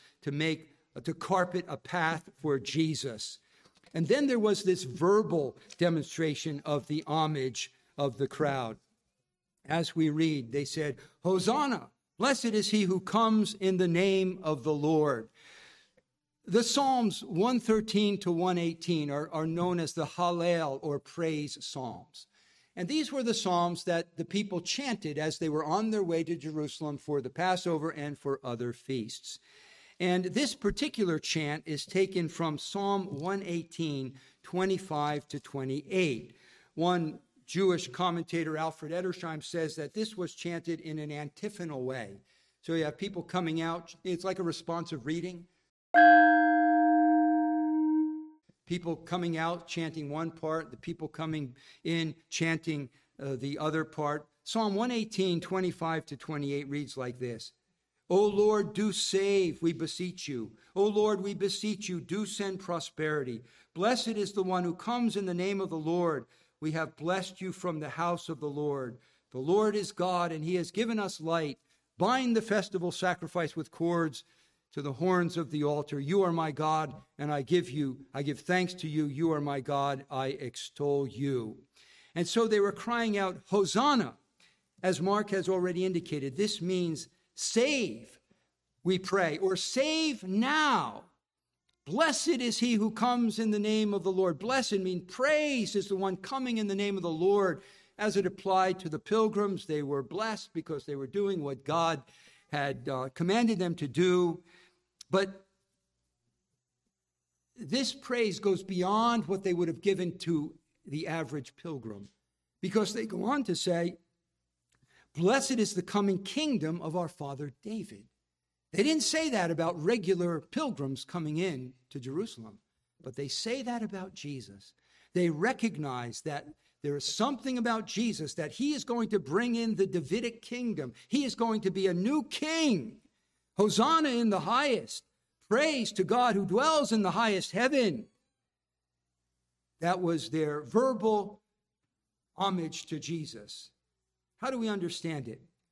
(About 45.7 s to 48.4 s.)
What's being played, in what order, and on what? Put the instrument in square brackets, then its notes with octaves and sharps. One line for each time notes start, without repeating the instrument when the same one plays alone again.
[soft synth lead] D#4 [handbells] F5 G6 G#6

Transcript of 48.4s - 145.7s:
People coming out chanting one part, the people coming in chanting uh, the other part. Psalm 118, 25 to 28 reads like this O Lord, do save, we beseech you. O Lord, we beseech you, do send prosperity. Blessed is the one who comes in the name of the Lord. We have blessed you from the house of the Lord. The Lord is God, and he has given us light. Bind the festival sacrifice with cords to the horns of the altar. You are my God, and I give you, I give thanks to you. You are my God, I extol you. And so they were crying out, Hosanna. As Mark has already indicated, this means save, we pray, or save now. Blessed is he who comes in the name of the Lord. Blessed mean praise is the one coming in the name of the Lord. As it applied to the pilgrims, they were blessed because they were doing what God had uh, commanded them to do. But this praise goes beyond what they would have given to the average pilgrim because they go on to say, Blessed is the coming kingdom of our father David. They didn't say that about regular pilgrims coming in to Jerusalem, but they say that about Jesus. They recognize that there is something about Jesus that he is going to bring in the Davidic kingdom. He is going to be a new king. Hosanna in the highest. Praise to God who dwells in the highest heaven. That was their verbal homage to Jesus. How do we understand it?